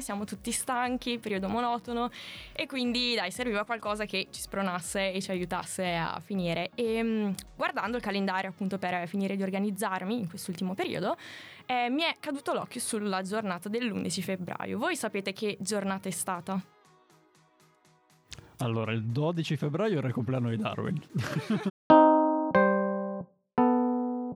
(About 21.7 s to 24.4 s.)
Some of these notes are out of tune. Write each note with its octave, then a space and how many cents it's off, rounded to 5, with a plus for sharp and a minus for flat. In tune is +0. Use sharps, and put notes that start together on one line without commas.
C4 +0 D#4 +0
G3 +0 C5 +0
B3 +0 A4 +0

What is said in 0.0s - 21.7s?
siamo tutti stanchi, periodo monotono e quindi dai, serviva qualcosa che ci spronasse e ci aiutasse a finire. E mh, guardando il calendario appunto per finire di organizzarmi in quest'ultimo periodo, eh, mi è caduto l'occhio sulla giornata dell'11 febbraio. Voi sapete che giornata è stata? Allora, il 12 febbraio era il compleanno di Darwin.